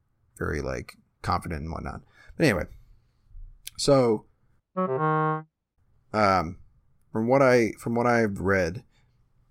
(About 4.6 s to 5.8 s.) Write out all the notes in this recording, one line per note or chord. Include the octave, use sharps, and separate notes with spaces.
F#3
C3
D#3